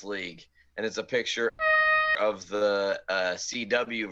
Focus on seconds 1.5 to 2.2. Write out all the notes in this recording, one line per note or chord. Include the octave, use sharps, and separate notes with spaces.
D#5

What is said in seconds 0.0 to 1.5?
League. And it's a picture